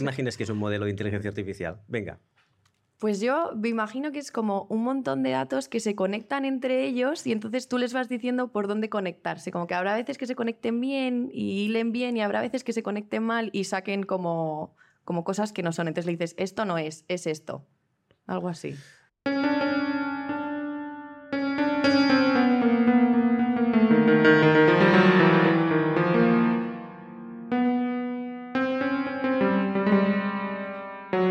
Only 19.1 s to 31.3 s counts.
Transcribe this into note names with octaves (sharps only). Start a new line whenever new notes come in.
C#4
D4
C#4
D4
C#4
D4
C#4
C4
B3
A#3
B3
A#3
B3
A#3
A3
D#3
D#3
D#3
D#3
D#3
F3
G3
F#3
E3
E3
D#3
F3
A#3
B3
C4
C#4
C#4
C4
G3
G3
G#3
G3
F#3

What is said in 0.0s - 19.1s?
imaginas que es un modelo de inteligencia artificial? Venga. Pues yo me imagino que es como un montón de datos que se conectan entre ellos y entonces tú les vas diciendo por dónde conectarse. Como que habrá veces que se conecten bien y hilen bien y habrá veces que se conecten mal y saquen como, como cosas que no son. Entonces le dices, esto no es, es esto. Algo así.